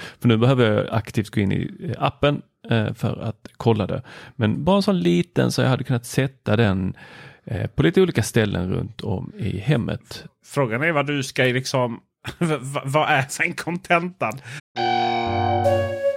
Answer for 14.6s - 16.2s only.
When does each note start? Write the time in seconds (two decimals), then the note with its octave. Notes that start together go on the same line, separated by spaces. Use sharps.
14.77 A#2 F#5 G5
15.27 G2
15.64 C#5